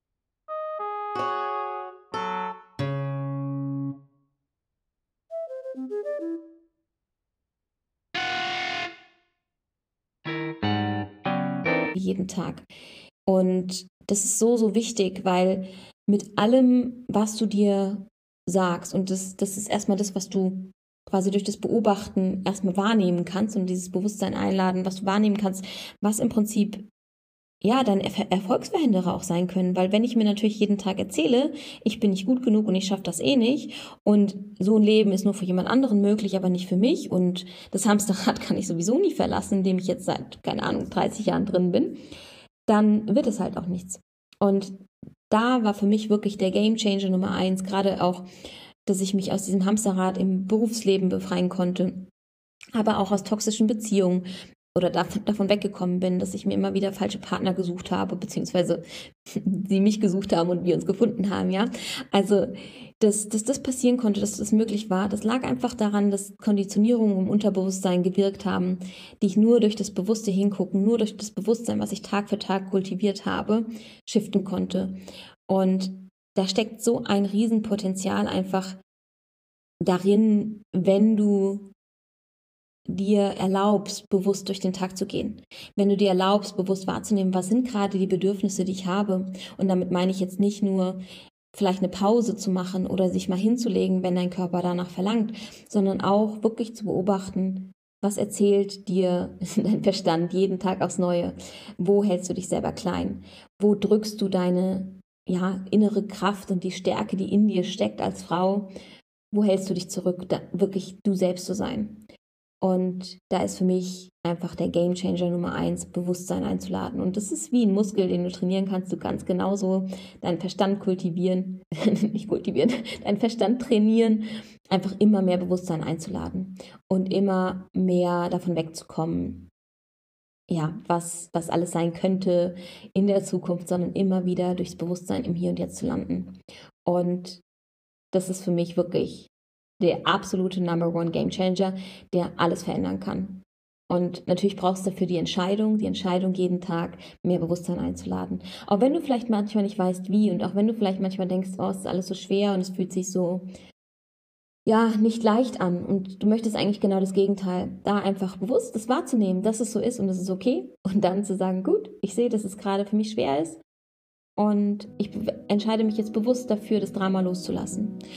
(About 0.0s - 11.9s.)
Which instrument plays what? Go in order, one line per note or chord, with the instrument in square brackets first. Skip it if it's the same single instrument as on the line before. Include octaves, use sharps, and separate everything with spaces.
[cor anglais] D#5
G#4
[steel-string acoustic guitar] F#4 C#5
[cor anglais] F#3 [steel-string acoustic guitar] A4
[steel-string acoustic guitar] C#3
[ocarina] E5
C5
C5
C4
G#4
D5
E4
[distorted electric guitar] F4 F#5
[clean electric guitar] D#3 E4 A#4
[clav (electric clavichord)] G#2 [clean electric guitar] G3 F#5
[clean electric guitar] C#3 B3 C#4 [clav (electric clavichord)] F#3 D5 G5
[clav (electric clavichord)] E3 C4 D4 [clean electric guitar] D#4 A4 A#4